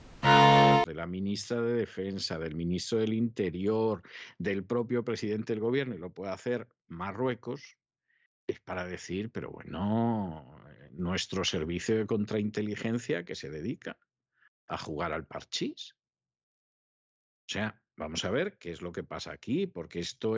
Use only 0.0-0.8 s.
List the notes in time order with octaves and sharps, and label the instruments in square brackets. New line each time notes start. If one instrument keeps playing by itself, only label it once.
[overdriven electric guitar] C#2 [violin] F4 A4 [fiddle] A#5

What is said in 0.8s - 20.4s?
de la ministra de Defensa, del ministro del Interior, del propio presidente del gobierno, y lo puede hacer Marruecos, es para decir, pero bueno, nuestro servicio de contrainteligencia que se dedica a jugar al parchís. O sea, Vamos a ver qué es lo que pasa aquí, porque esto